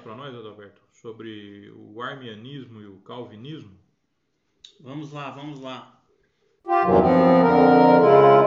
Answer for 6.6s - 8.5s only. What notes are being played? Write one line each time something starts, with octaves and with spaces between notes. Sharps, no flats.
F4 G4
E2 G2 C3 D#3 E3 F#3
F3 B3 C4
F2 D3 A#4
C#3 G#3 E4 F4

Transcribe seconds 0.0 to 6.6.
para nós, Adalberto, sobre o armianismo e o calvinismo. Vamos lá, vamos lá.